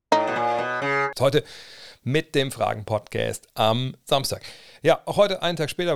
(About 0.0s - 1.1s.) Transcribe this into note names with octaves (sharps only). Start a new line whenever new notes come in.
A2 D#4
B2
A#2
B2
C#3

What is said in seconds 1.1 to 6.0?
Heute mit dem Fragen-Podcast am Samstag. Ja, auch heute, einen Tag später.